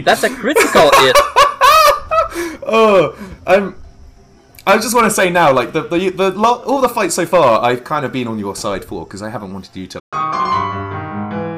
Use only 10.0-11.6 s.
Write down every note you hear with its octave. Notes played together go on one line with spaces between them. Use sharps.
D#3 C#6 D#6
F#3 C6 D6
C6
G2 B5 C#6
G2
D#3
G#2
E3